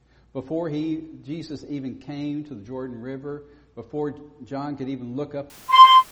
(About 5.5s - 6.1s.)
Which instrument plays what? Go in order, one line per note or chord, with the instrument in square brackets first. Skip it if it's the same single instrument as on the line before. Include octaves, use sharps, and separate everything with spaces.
[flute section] C6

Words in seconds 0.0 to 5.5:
Before he, Jesus even came to the Jordan River, before John could even look up